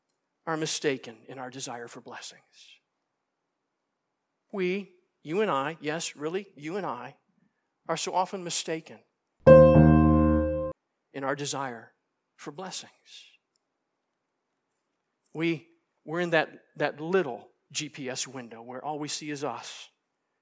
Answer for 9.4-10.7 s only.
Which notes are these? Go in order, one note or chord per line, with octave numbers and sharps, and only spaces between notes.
D#2 C5
D#2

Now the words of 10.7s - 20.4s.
in our desire for blessings. We, we're in that, that little GPS window where all we see is us